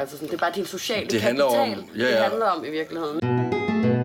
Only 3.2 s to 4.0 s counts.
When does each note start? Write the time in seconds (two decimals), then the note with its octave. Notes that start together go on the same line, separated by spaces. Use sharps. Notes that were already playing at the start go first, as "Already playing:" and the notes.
3.22 B2
3.37 E4
3.52 G#4
3.68 A3
3.83 B2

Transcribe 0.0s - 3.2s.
Altså sådan, det er bare din sociale Det handler om- kapital, ja, det ja. handler om i virkeligheden.